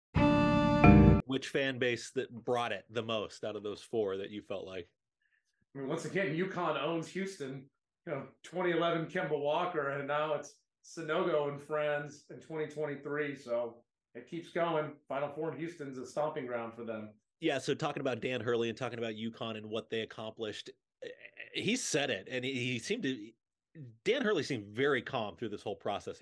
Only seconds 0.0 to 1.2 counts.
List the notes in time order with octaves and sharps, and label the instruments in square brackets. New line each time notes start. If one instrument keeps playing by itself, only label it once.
[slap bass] D1 A#1 [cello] D4
[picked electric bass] C2 G2 D#3 [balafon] G#3